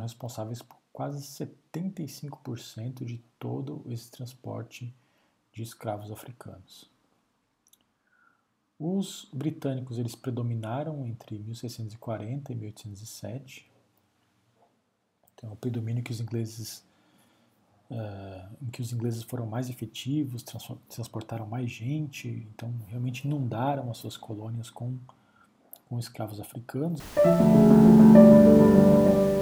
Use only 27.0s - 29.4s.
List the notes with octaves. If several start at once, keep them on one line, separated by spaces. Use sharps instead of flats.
D5
F3 E5
D2
C#3
D2
F3
D2
G3 D5
G2
D3
G2
G3
G2
G3 D5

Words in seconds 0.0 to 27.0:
responsáveis por quase 75% de todo esse transporte de escravos africanos. Os britânicos eles predominaram entre 1640 e 1807. Então, o predomínio que os ingleses uh, em que os ingleses foram mais efetivos, transportaram mais gente, então realmente inundaram as suas colônias com, com escravos africanos.